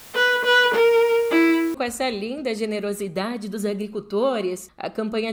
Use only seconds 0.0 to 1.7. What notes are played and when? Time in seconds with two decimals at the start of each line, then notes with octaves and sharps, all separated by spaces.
0.15 B4
0.45 B4
0.74 A#4
1.31 E4